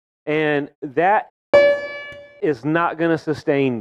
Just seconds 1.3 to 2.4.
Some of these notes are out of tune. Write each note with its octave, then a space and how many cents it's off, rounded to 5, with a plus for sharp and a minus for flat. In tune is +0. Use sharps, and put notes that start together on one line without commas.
D5 -40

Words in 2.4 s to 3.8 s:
is not going to sustain